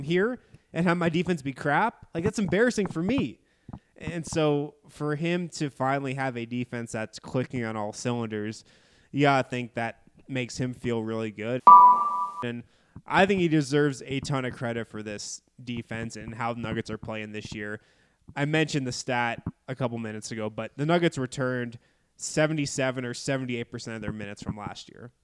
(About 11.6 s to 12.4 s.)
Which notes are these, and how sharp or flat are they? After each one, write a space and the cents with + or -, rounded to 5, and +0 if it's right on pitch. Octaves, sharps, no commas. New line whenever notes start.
B5 +0 D6 +0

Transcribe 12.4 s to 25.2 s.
And I think he deserves a ton of credit for this defense and how the Nuggets are playing this year. I mentioned the stat a couple minutes ago, but the Nuggets returned 77 or 78% of their minutes from last year.